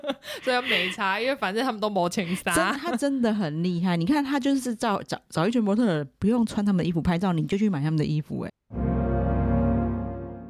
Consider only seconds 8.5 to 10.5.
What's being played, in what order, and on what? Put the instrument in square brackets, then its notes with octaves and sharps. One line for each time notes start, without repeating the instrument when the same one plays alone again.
[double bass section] C2 G2 C#3 F3 A#3 C#4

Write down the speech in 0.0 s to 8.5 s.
所以要没差，因为反正他们都没钱杀。真的，他真的很厉害。你看，他就是找找找一群模特，不用穿他们的衣服拍照，你就去买他们的衣服，欸。